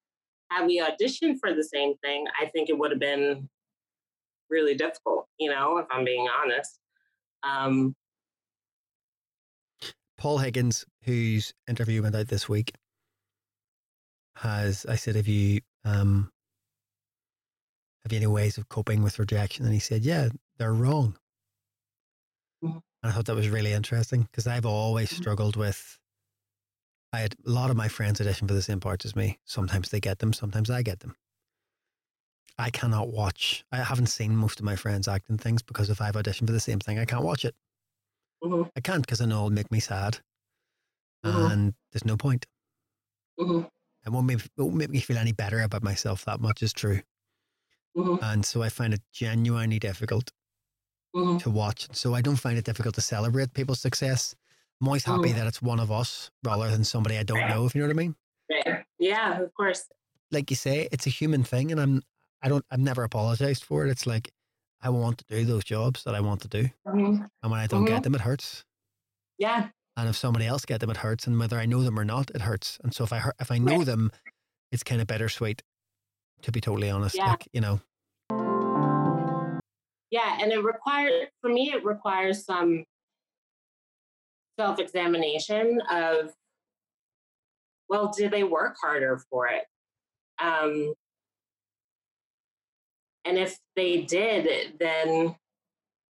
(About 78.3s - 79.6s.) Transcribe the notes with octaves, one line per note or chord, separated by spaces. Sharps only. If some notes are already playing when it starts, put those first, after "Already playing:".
Already playing: C3 A3 C4
F4
G3
C4
D3
C4
E3 C4
C4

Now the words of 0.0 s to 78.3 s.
Had we auditioned for the same thing, I think it would have been really difficult, you know, if I'm being honest. Um, Paul Higgins, whose interview went out this week, has I said, "Have you um, have you any ways of coping with rejection?" And he said, "Yeah, they're wrong." Mhm. And I thought that was really interesting because I've always Mhm. struggled with. I had a lot of my friends audition for the same parts as me. Sometimes they get them, sometimes I get them. I cannot watch. I haven't seen most of my friends acting things because if I've auditioned for the same thing, I can't watch it. mhm, I can't because I know it'll make me sad, Mhm. and there's no point. It won't make, won't make me feel any better about myself. That much is true, mhm, and so I find it genuinely difficult mhm. to watch. So I don't find it difficult to celebrate people's success. I'm always happy Mhm. that it's one of us rather than somebody I don't know. If you know what I mean. Right. Yeah, of course. Like you say, it's a human thing, and I'm I don't I've never apologized for it. It's like I want to do those jobs that I want to do, Mhm. and when I don't get them, it hurts. Yeah, And if somebody else get them, it hurts. And whether I know them or not, it hurts. And so if I hurt, if I know Right. them, it's kind of bittersweet. To be totally honest, Yeah. like you know,